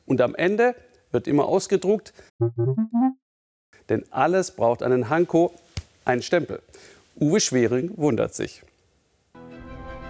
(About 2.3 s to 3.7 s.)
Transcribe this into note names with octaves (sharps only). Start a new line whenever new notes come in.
A#2
A#2
C3
A3
A#3
C4